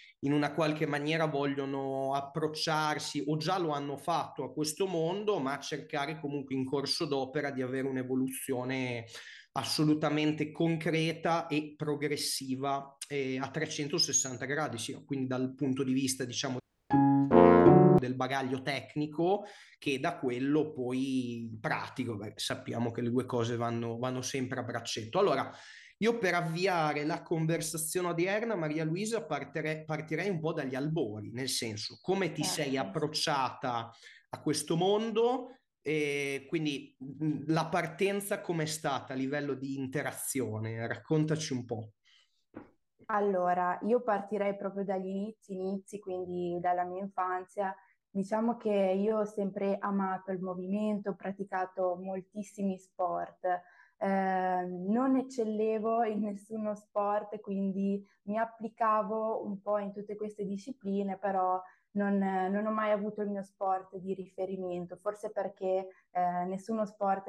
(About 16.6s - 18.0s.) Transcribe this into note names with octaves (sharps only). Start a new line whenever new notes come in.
C#3 G#5
F2 A#3
D3 F3 F#3